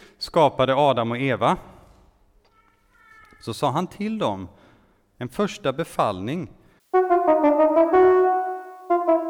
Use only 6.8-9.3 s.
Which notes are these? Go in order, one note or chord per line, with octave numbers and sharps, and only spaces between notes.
F#4
F4
D#4
D4
D#4
E4
F#4
F4
E4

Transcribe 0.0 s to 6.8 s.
skapade Adam och Eva så sa han till dem en första befallning.